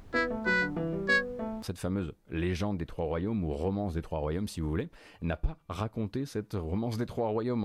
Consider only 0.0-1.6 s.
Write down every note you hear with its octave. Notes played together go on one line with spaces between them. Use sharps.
B3 E4
A3
F#3 B4
D3
E3
G3
B3 C#5
A3